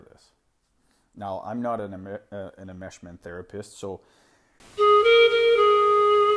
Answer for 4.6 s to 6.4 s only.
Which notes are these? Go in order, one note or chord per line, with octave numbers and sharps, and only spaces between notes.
G#4
A#4
A#4
G#4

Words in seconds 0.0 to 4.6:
this. Now, I'm not an, uh, an enmeshment therapist, so